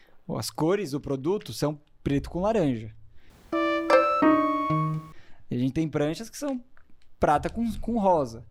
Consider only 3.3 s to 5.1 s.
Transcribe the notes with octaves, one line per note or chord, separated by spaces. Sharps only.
E4 D5
C5 D5 E6
D4 D#4 C#6
D#3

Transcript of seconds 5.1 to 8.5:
E a gente tem pranchas que são prata com, com rosa.